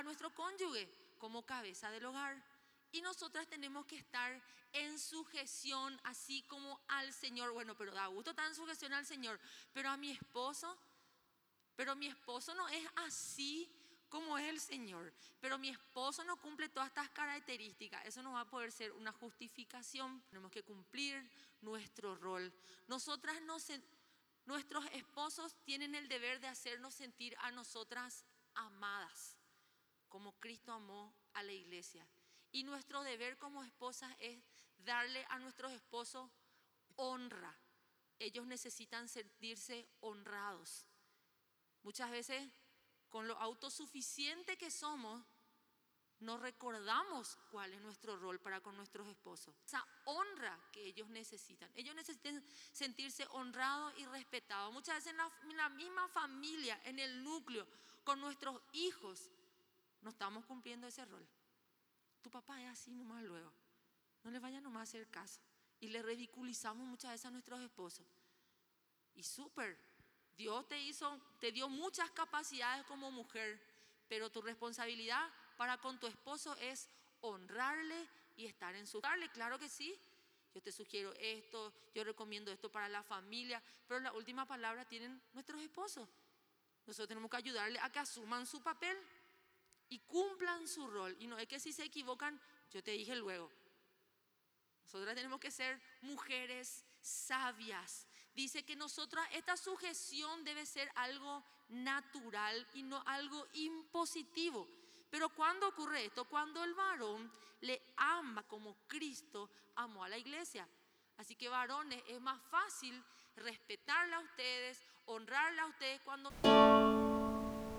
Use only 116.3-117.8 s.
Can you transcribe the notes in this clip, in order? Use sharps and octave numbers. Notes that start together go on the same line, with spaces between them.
A3 C#4 D5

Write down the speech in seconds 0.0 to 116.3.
nuestro cónyuge como cabeza del hogar. Y nosotras tenemos que estar en sujeción, así como al Señor. Bueno, pero da gusto estar en sujeción al Señor. Pero a mi esposo, pero mi esposo no es así como es el Señor. Pero mi esposo no cumple todas estas características. Eso no va a poder ser una justificación. Tenemos que cumplir nuestro rol. Nosotras no Nuestros esposos tienen el deber de hacernos sentir a nosotras amadas, como Cristo amó a la iglesia. Y nuestro deber como esposas es darle a nuestros esposos honra. Ellos necesitan sentirse honrados. Muchas veces, con lo autosuficiente que somos, no recordamos cuál es nuestro rol para con nuestros esposos. Esa honra que ellos necesitan. Ellos necesitan sentirse honrados y respetados. Muchas veces en la, misma familia, en el núcleo, con nuestros hijos, no estamos cumpliendo ese rol. Tu papá es así nomás luego. No le vaya nomás a hacer caso. Y le ridiculizamos muchas veces a nuestros esposos. Y súper, Dios te hizo, te dio muchas capacidades como mujer, pero tu responsabilidad para con tu esposo es honrarle y estar en su darle, claro que sí. Yo te sugiero esto, yo recomiendo esto para la familia, pero la última palabra tienen nuestros esposos. Nosotros tenemos que ayudarle a que asuman su papel y cumplan su rol. Y no es que si se equivocan, yo te dije luego. Nosotras tenemos que ser mujeres sabias. Dice que nosotras, esta sujeción debe ser algo natural y no algo impositivo. Pero cuando ocurre esto? Cuando el varón le ama como Cristo amó a la iglesia. Así que varones, es más fácil respetarla a ustedes, honrarla a ustedes cuando